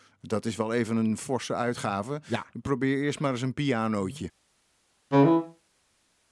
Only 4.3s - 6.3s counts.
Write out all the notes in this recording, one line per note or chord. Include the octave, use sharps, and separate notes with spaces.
C#3
E3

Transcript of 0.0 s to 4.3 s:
dat is wel even een forse uitgave. Ja. Probeer eerst maar eens een pianootje.